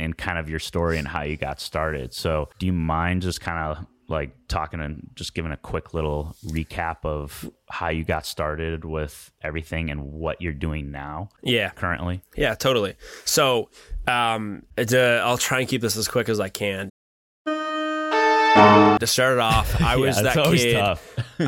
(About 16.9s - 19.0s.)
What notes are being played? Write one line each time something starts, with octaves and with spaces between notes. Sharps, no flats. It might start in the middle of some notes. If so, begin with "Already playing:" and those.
D#4
A4
G#2 G#3 A3 D#5 F#5 A#5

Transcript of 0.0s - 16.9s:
and kind of your story and how you got started. So, do you mind just kind of like talking and just giving a quick little recap of how you got started with everything and what you're doing now Yeah, currently? Yeah, totally. So, um, to, I'll try and keep this as quick as I can.